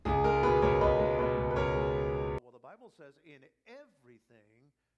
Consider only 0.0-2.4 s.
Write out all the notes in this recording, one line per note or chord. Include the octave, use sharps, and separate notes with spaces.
C#2 G#4
G#3 A#4
B2 G#4 B4
C#2 A#4 C#5
C#2 B4 D#5
G#3
B2 B4 D#5
C#2
B4
C#2 A#4 C#5
G#3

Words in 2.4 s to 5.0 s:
Well, the Bible says, in everything,